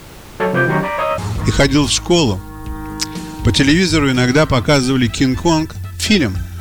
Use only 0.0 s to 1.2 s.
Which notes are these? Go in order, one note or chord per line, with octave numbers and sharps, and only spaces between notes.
F#3 A4 C#5
C3 F3 B4 D6 G6
D#3 F#3 C#4 G4 A#5 C#6
D5 A#5 B5 D6
C#5 D#5 A#5 D#6 E6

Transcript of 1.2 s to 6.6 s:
и ходил в школу, по телевизору иногда показывали «Кинг-Конг» фильм,